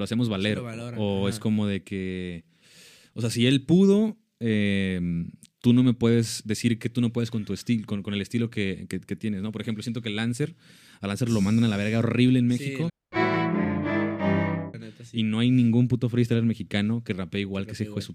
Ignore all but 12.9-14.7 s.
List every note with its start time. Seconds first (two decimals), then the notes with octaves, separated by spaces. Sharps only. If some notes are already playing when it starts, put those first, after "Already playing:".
13.14 A2 E3 G3 E4 F#4
13.49 F#2 D3 F3 G#3
13.84 G#2 D#3 G#3 D4 E4
14.18 G2 E3 G3 C#4 D#4